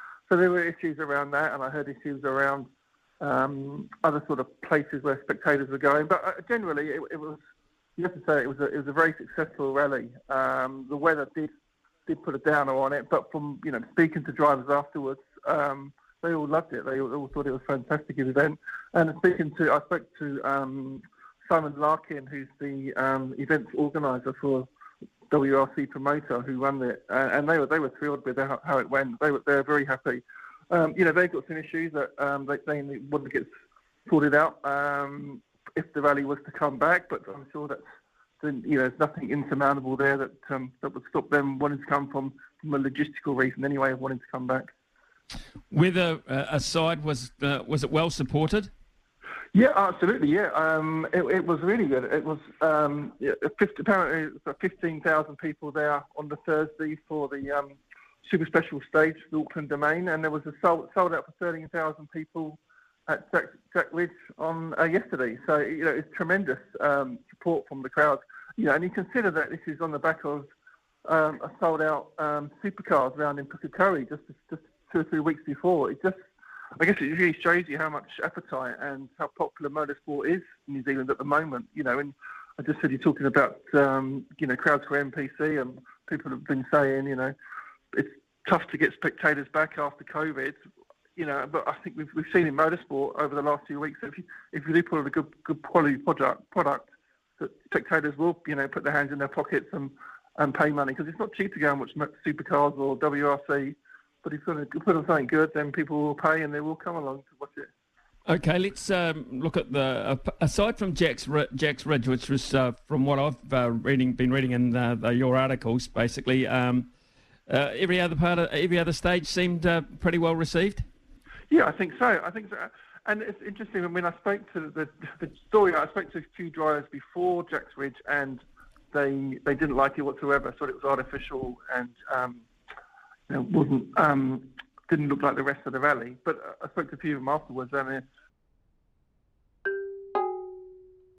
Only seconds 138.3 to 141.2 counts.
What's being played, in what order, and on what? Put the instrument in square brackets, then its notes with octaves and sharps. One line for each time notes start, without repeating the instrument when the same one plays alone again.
[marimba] G4 G6
[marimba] F#4 G5 D#6 [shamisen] G#4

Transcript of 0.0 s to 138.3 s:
So there were issues around that, and I heard issues around um, other sort of places where spectators were going. But uh, generally, it, it, was you have to say it was a, it was a very successful rally. Um, the weather did did put a downer on it, but from you know speaking to drivers afterwards. Um, they all loved it. They all, all thought it was a fantastic event. And speaking to, I spoke to um, Simon Larkin, who's the um, events organizer for WRC Promoter, who run it, uh, and they were they were thrilled with how, how it went. They were they were very happy. um, you know, they've got some issues that um, they, they to get sorted out um, if the rally was to come back. But I'm sure that's you know, there's nothing insurmountable there that um, that would stop them wanting to come from, from a logistical reason anyway of wanting to come back. Weather uh, side was uh, was it well supported? Yeah, absolutely. Yeah, um, it, it, was really good. It was um, yeah, 50, apparently fifteen thousand people there on the Thursday for the um, super special stage, the Auckland Domain, and there was a sold, sold out for thirteen thousand people at Jack, Jack Ridge on uh, yesterday. So you know, it's tremendous um, support from the crowd. You know, and you consider that this is on the back of um, a sold out um, supercars round in Pukekohe just just two or three weeks before. It just, I guess, it really shows you how much appetite and how popular motorsport is in New Zealand at the moment. You know, and I just said you're talking about um, you know crowds for NPC, and people have been saying you know it's tough to get spectators back after COVID you know, but I think we've we've seen in motorsport over the last few weeks. If you if you do put on a good good quality product product, that spectators will you know put their hands in their pockets and and pay money because it's not cheap to go and watch supercars or WRC. But if you put on something good, then people will pay and they will come along to watch it. Okay, let's um, look at the uh, aside from Jack's Jack's Ridge, which was uh, from what I've uh, reading been reading in uh, the, your articles, basically. Um, uh, every other part of every other stage seemed uh, pretty well received. Yeah, I think so. I think so. And it's interesting. I mean, I spoke to the, the story. I spoke to a few drivers before Jack's Ridge, and they they didn't like it whatsoever. Thought it was artificial and um, know, wasn't um, didn't look like the rest of the rally. But I spoke to a few of them afterwards, and they're